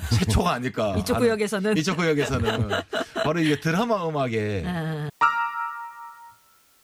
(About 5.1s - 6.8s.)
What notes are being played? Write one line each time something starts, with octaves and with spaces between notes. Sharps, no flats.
A#5 D6 E6 F6